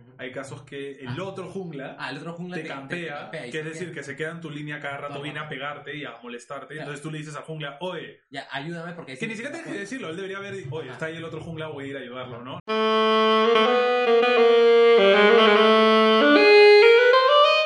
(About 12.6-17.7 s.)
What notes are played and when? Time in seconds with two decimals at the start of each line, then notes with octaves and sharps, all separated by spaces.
12.69 A3
13.46 A#3
13.55 A3
13.66 B3
14.07 A#3
14.22 B3
14.37 A#3
14.98 G3
15.14 G#3
15.30 A#3
15.38 A3
15.47 G#3
15.56 A3
16.21 D4
16.36 G#4
16.82 A#4
16.98 B4
17.13 C5
17.29 D5
17.44 D#5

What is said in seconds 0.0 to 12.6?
hay casos que el Ah. otro jungla Ah, el otro jungla te campea, campea y que es decir, que se queda en tu línea cada rato, Todo viene a pegarte y a molestarte. Claro. Entonces tú le dices al jungla, oye, Ya, ayúdame porque... que ni siquiera tienes que decirlo, él debería haber, oye, está ahí el otro jungla, voy a ir a ayudarlo, ¿no?